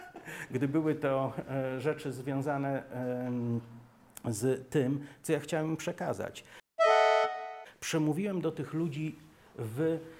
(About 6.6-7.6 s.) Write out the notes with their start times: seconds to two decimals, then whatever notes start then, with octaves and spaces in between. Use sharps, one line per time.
6.79 E5
6.83 D#5
6.86 A4
6.89 F#5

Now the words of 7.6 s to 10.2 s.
Przemówiłem do tych ludzi w